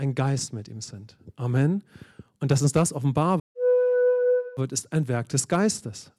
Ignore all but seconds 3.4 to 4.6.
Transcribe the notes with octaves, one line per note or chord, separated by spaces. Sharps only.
B4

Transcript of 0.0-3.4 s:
ein Geist mit ihm sind. Amen. Und dass uns das offenbar